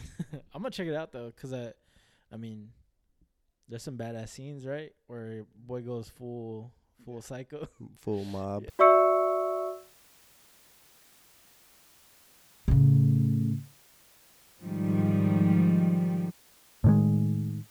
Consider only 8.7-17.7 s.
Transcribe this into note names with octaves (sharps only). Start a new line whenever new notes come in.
F#4 D5 E5 C#6 E6 C#7
A2 C#3
G#2 D#3 F3 G3
A2 D#3 G#3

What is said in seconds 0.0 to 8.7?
I'm gonna check it out though, cause I, I mean, there's some badass scenes, right? Where boy goes full full psycho, Full mob Yeah.